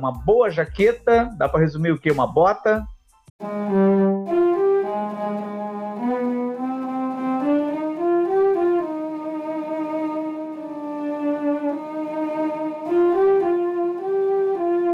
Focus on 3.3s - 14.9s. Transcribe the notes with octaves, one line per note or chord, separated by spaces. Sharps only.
G#3
G3
F4
G4
G#3
G#3
G#3
B3
B3
C4
C4
C4
D4
D#4
F4
G4
F4
D#4
D4
D#4
F4
G4
F4
G4
F4